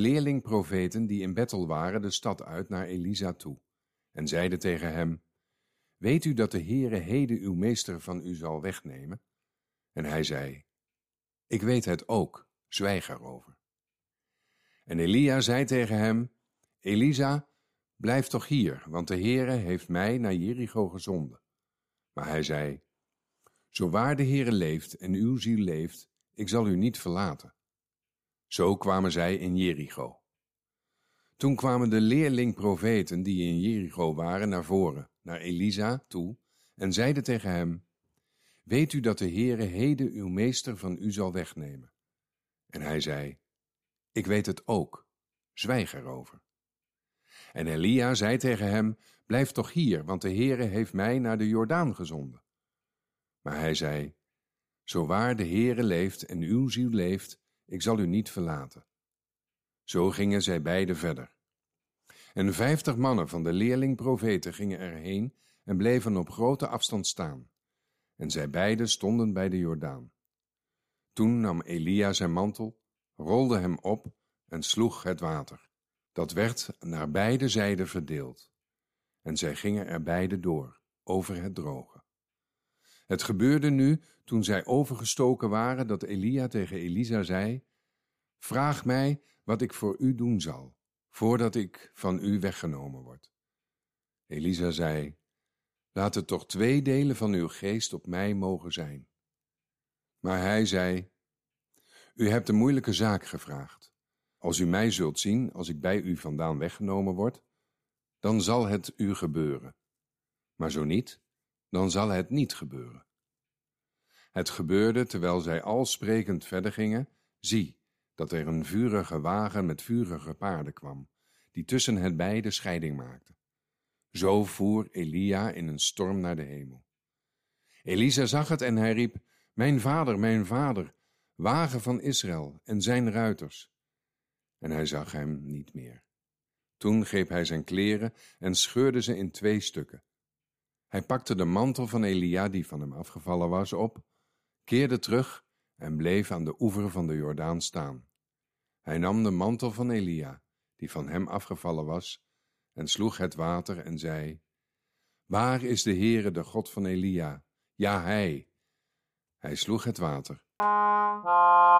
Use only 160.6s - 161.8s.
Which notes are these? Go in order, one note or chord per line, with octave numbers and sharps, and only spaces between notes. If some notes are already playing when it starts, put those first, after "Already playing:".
Already playing: G#3
F3